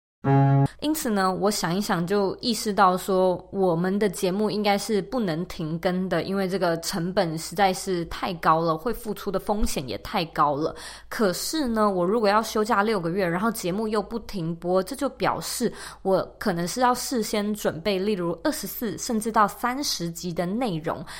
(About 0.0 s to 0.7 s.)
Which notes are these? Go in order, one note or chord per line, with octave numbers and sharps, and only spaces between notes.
C#3